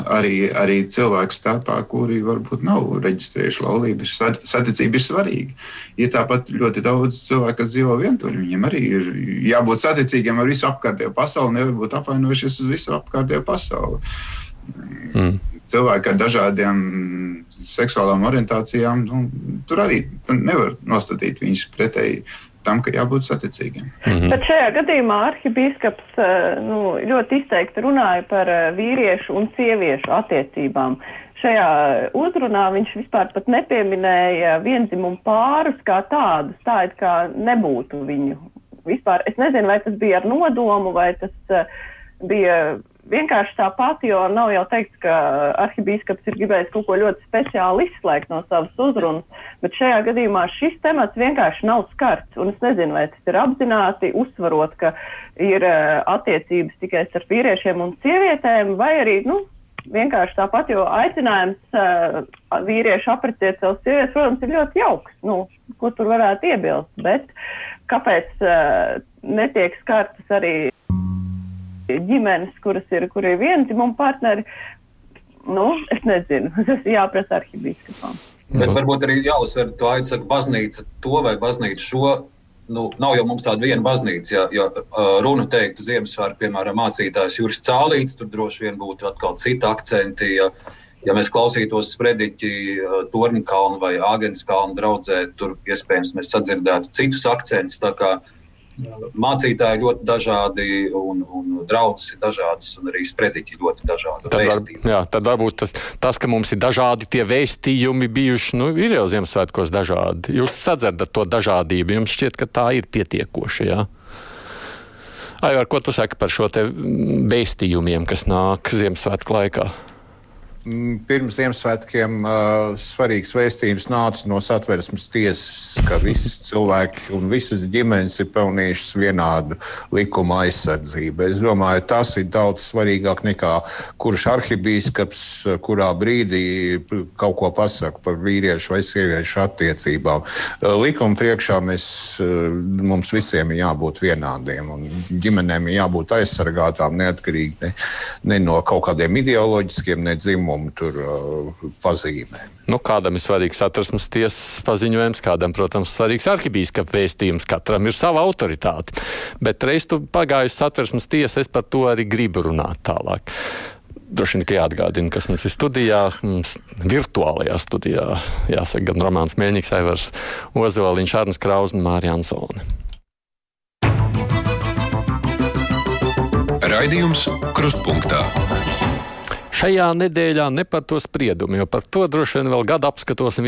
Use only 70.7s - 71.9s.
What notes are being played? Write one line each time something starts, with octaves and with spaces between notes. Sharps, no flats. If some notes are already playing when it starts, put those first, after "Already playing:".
F#2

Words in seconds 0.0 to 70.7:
arī, arī cilvēku starpā, kuri varbūt nav reģistrējuši laulības, saticība ir svarīga. Ir tāpat ļoti daudz cilvēku, kas dzīvo vientuļi. Viņiem arī ir jābūt saticīgiem ar visu apkārtējo pasauli pasauli nevar būt apvainojušies uz visu apkārtējo pasauli. Mm. Cilvēki ar dažādiem seksuālām orientācijām, nu, tur arī nevar nostatīt viņus pretēji tam, ka jābūt saticīgiem. Mm -hmm. Bet šajā gadījumā arhibīskaps eh, nu, ļoti izteikti runāja par eh, vīriešu un sieviešu attiecībām. Šajā uzrunā viņš vispār pat nepieminēja vienzimumu pārus kā tādus, tā it kā nebūtu viņu vispār, es nezinu, vai tas bija ar nodomu, vai tas uh, bija vienkārši tāpat, jo nav jau teikts, ka arhibīskaps ir gribējis kaut ko ļoti speciāli izslēgt no savas uzrunas, bet šajā gadījumā šis temats vienkārši nav skarts, un es nezinu, vai tas ir apzināti uzsvarot, ka ir uh, attiecības tikai starp vīriešiem un sievietēm, vai arī, nu, vienkārši tāpat, jo aicinājums uh, vīriešu aprecēt savus sievietes, protams, ir ļoti jauks. Nu, ko tur varētu iebilst? Bet kāpēc uh, netiek skartas arī